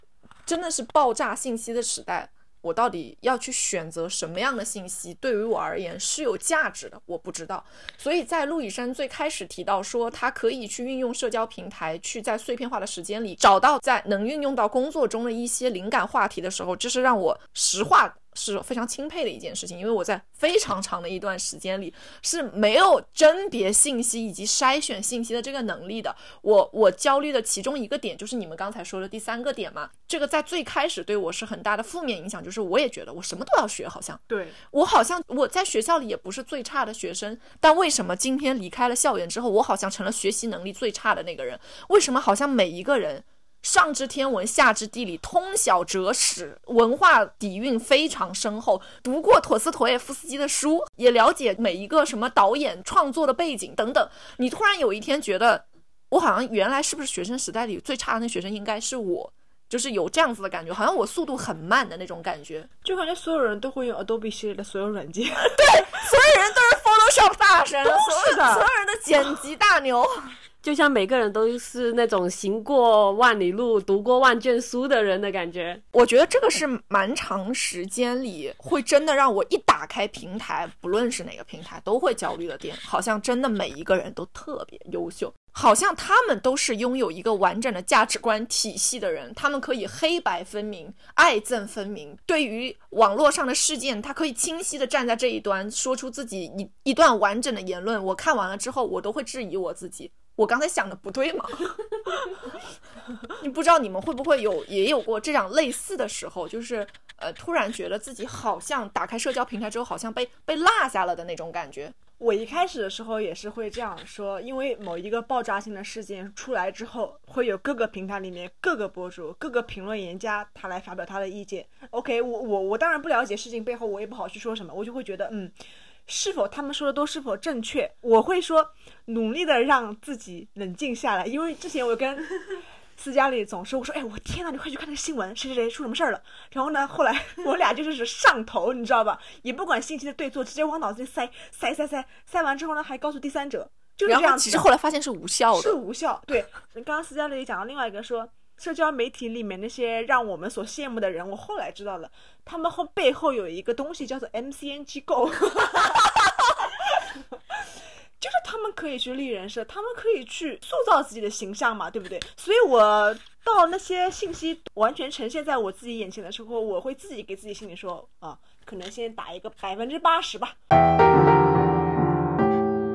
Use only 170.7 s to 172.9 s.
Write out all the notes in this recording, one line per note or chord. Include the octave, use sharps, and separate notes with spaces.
E2 E5 G5
G4 A#4
D3 F3
G4 A#4
E2
D3 F3
A2 G4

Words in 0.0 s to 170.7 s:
真的是爆炸信息的时代，我到底要去选择什么样的信息，对于我而言是有价值的，我不知道。所以在陆以山最开始提到说，他可以去运用社交平台，去在碎片化的时间里找到在能运用到工作中的一些灵感话题的时候，这是让我实话。是非常钦佩的一件事情，因为我在非常长的一段时间里是没有甄别信息以及筛选信息的这个能力的。我我焦虑的其中一个点就是你们刚才说的第三个点嘛，这个在最开始对我是很大的负面影响，就是我也觉得我什么都要学，好像对我好像我在学校里也不是最差的学生，但为什么今天离开了校园之后，我好像成了学习能力最差的那个人？为什么好像每一个人？上知天文，下知地理，通晓哲史，文化底蕴非常深厚，读过陀思妥耶夫斯基的书，也了解每一个什么导演创作的背景等等。你突然有一天觉得，我好像原来是不是学生时代里最差的那学生应该是我，就是有这样子的感觉，好像我速度很慢的那种感觉， 就感觉所有人都会用 Adobe 系列的所有软件，对，所有人都是 Photoshop 大神， 所有的所有人的剪辑大牛。就像每个人都是那种行过万里路、读过万卷书的人的感觉。我觉得这个是蛮长时间里会真的让我一打开平台，不论是哪个平台，都会焦虑的点。好像真的每一个人都特别优秀，好像他们都是拥有一个完整的价值观体系的人。他们可以黑白分明、爱憎分明。对于网络上的事件，他可以清晰的站在这一端，说出自己一一段完整的言论。我看完了之后，我都会质疑我自己。我刚才想的不对吗？你不知道你们会不会有也有过这样类似的时候，就是呃，突然觉得自己好像打开社交平台之后，好像被被落下了的那种感觉。我一开始的时候也是会这样说，因为某一个爆炸性的事件出来之后，会有各个平台里面各个博主、各个评论员家他来发表他的意见。OK，我我我当然不了解事情背后，我也不好去说什么，我就会觉得嗯。是否他们说的都是否正确？我会说努力的让自己冷静下来，因为之前我跟斯嘉丽总是我说，哎，我天呐，你快去看那个新闻，谁谁谁出什么事儿了？然后呢，后来我俩就是上头，你知道吧？也不管信息的对错，直接往脑子里塞塞塞塞，塞完之后呢，还告诉第三者，就是这样。其实后来发现是无效的，是无效。对，刚刚斯嘉丽也讲到另外一个说。社交媒体里面那些让我们所羡慕的人，我后来知道了，他们后背后有一个东西叫做 MCN 机构，就是他们可以去立人设，他们可以去塑造自己的形象嘛，对不对？所以我到那些信息完全呈现在我自己眼前的时候，我会自己给自己心里说啊，可能先打一个百分之八十吧，